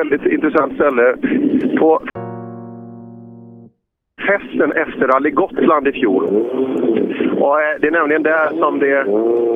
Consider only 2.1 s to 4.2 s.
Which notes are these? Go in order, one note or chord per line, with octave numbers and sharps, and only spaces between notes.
A#2 F#3 A#3 C#5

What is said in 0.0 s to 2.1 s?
väldigt intressant ställe. På